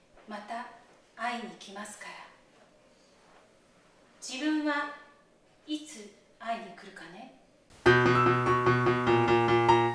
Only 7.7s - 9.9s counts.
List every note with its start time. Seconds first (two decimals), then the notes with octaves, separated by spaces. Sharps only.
7.86 B2 G6
8.06 B2
8.15 E6
8.26 B2
8.46 B2 C#6
8.66 B2
8.86 B2
9.07 A#2
9.28 A#2
9.48 A#2
9.69 A#2 A#5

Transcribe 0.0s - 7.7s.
また会いに来ますから。自分はいつ会いに来るかね？